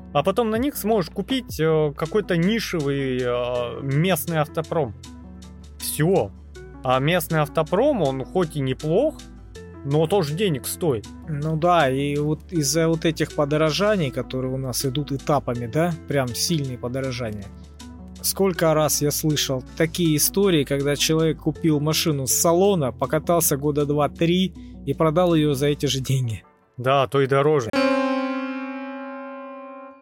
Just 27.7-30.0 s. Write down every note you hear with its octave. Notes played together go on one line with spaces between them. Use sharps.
C4 C#4